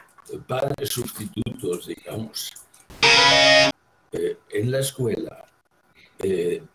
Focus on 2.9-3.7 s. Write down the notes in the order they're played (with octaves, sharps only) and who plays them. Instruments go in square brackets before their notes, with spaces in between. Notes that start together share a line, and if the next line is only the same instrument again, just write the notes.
[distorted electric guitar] C#3 [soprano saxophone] A#4
[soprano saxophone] B4
D#5
D#5